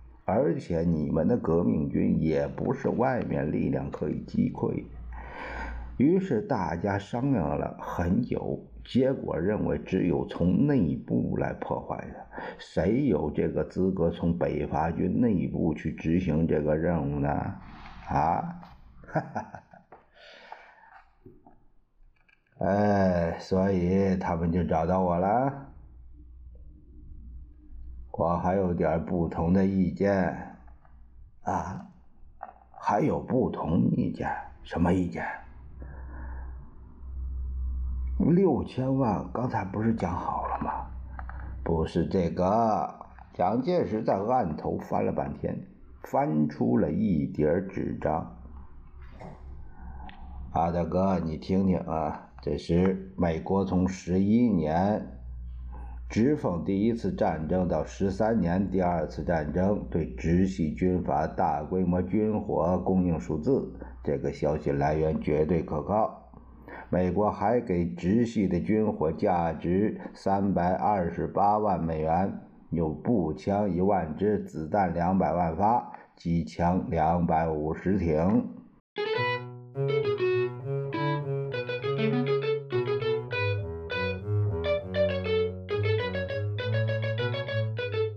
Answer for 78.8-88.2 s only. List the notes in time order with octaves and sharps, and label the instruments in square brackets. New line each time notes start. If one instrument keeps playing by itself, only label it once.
[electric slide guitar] G#4
A4
[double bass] B2 [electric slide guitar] B4
[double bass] C#3
[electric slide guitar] A4
[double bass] B2 [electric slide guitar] G#4
[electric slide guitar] F#4
[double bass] B2
C#3
[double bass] D3 [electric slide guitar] E4
[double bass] C#3
[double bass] B2 [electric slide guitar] B4
[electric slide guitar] B4
[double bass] C#3 [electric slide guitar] G#4
[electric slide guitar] A3
B3
G#4
A4
[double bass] B2 [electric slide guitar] F#4
[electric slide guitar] G#4
[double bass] B2 [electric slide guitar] A4
[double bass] G#2 [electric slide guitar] B4
[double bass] E2
[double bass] F#2 [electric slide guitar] B4
[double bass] G#2
E2
[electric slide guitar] D5
[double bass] F#2
[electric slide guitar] D5
C#5
A4
[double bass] G#2 [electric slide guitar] G#4
[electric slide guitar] A4
[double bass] F#2 [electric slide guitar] B4
[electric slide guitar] C#5
[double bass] G#2 [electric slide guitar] C#5
[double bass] A2 [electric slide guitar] B4
[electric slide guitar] C#5
C#5
C#5
[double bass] B2 [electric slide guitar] B4
[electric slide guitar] C#5
[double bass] A2 [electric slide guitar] C#5
[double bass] G#2 [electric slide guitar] B4
[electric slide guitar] A4